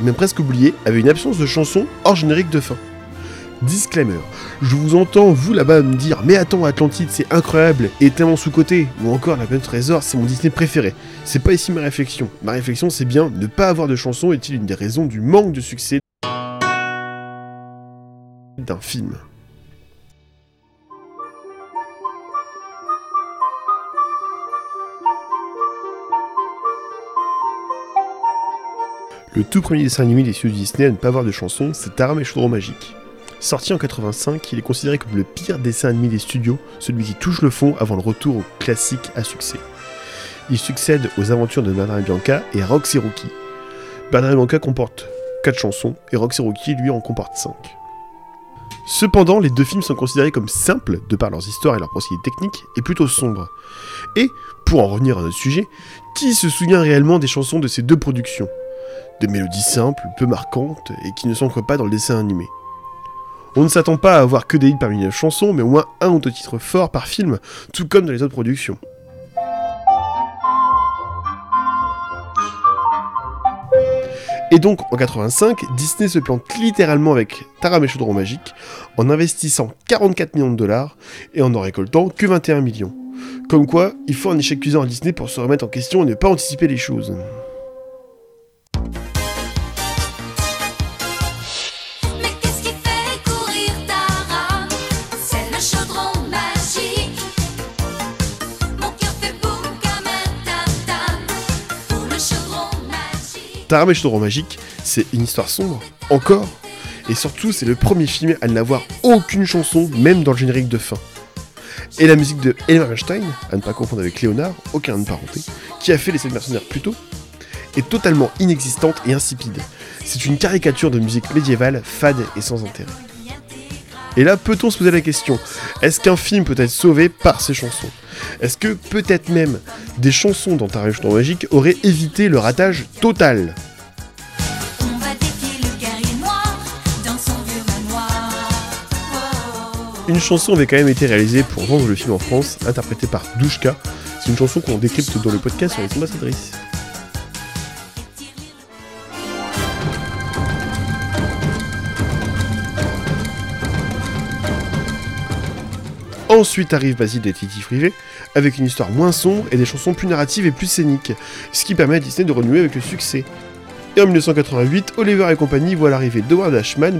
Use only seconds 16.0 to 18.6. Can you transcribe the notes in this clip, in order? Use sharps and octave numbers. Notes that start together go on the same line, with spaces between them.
B2
F#4